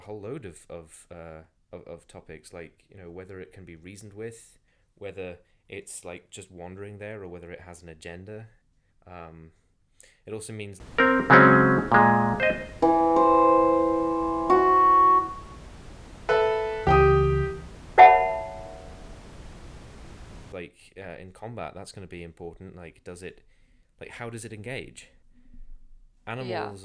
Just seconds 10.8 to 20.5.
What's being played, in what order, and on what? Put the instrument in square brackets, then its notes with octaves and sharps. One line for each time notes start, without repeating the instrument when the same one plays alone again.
[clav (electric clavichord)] C4 A#4
C#3 F#3 G#3 C4 C#4
A#2 G#3
C5 D#5
[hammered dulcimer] E3
C5
F#4
[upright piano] A4 B4 E5
[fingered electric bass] C#2 E3 [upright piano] G4 G5 D#6
[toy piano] A#4 C#5 E5 F#5 A5 B5